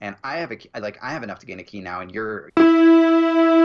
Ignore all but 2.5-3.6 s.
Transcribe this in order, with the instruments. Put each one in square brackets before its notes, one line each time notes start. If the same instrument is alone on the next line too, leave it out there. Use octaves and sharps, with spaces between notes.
[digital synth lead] E4